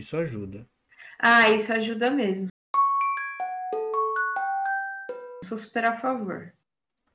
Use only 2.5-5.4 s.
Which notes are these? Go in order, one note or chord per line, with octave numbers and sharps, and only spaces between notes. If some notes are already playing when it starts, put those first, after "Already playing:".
C#6
D7
G#6
F#5
A4
C#6
F#6
G5
G6
B4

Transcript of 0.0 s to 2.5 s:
Isso ajuda. Ah, isso ajuda mesmo.